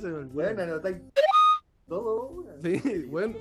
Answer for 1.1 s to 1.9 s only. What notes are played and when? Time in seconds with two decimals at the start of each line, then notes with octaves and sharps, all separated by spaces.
1.17 C#5
1.22 D#5
1.27 G5
1.32 D#6